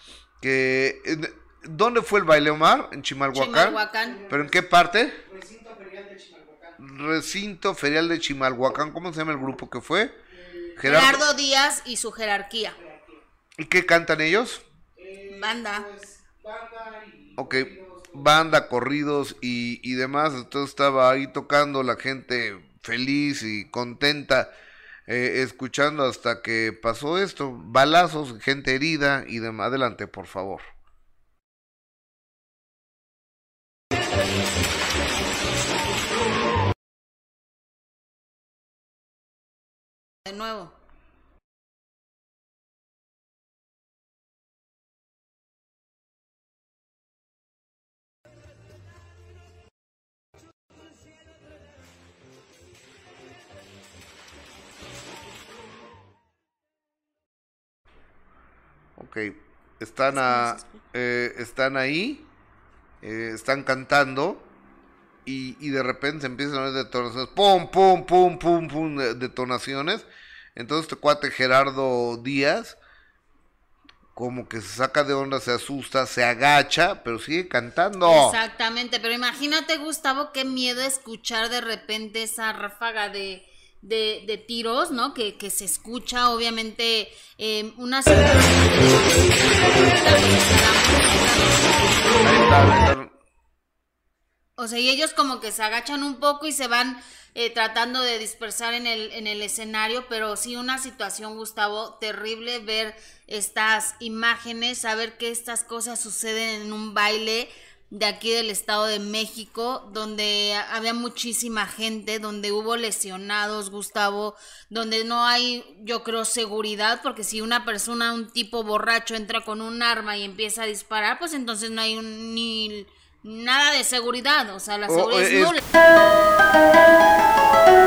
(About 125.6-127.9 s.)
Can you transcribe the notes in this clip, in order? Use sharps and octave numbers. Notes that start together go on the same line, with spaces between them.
E4
D#5
G5
D#4
E4
G#5
A4
C#5
E5
F#4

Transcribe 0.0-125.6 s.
Que, ¿Dónde fue el baile, Omar? ¿En Chimalhuacán? Chimalhuacán. ¿Pero en qué parte? Recinto Ferial de Chimalhuacán. ¿Cómo se llama el grupo que fue? Gerardo Díaz y su jerarquía. ¿Y qué cantan ellos? Banda. Ok, banda, corridos y, y demás. Entonces estaba ahí tocando la gente feliz y contenta, eh, escuchando hasta que pasó esto. Balazos, gente herida y demás. Adelante, por favor. De nuevo. Ok, están, a, eh, están ahí, eh, están cantando y, y de repente se empiezan a ver detonaciones, pum, pum, pum, pum, pum, de- detonaciones. Entonces este cuate Gerardo Díaz como que se saca de onda, se asusta, se agacha, pero sigue cantando. Exactamente, pero imagínate, Gustavo, qué miedo escuchar de repente esa ráfaga de, de, de tiros, ¿no? Que, que se escucha, obviamente, eh, una. O sea, y ellos como que se agachan un poco y se van eh, tratando de dispersar en el, en el escenario, pero sí una situación, Gustavo, terrible ver estas imágenes, saber que estas cosas suceden en un baile de aquí del Estado de México, donde había muchísima gente, donde hubo lesionados, Gustavo, donde no hay, yo creo, seguridad, porque si una persona, un tipo borracho entra con un arma y empieza a disparar, pues entonces no hay un, ni nada de seguridad, o sea, la O- seguridad es, es nula.